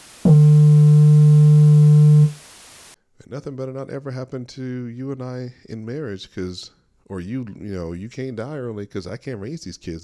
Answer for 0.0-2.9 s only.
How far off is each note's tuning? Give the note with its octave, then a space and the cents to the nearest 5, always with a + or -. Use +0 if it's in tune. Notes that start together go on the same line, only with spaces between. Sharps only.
D3 +35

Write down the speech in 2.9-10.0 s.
nothing better not ever happen to you and I in marriage because or you you know you can't die early because I can't raise these kids.